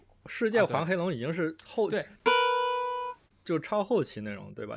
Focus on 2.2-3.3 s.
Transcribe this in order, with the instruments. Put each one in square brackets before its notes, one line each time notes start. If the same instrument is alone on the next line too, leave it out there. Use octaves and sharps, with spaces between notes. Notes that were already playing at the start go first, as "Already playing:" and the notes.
[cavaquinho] A#4 B4